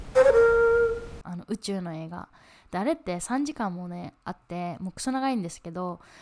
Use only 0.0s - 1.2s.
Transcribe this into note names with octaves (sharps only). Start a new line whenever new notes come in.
C5
C#5
A#4